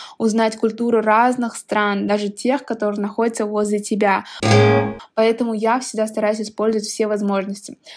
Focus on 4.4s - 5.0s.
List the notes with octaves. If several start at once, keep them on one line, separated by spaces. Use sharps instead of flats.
A2 G#3 A#3 C#4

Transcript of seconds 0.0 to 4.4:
узнать культуру разных стран, даже тех, которые находятся возле тебя.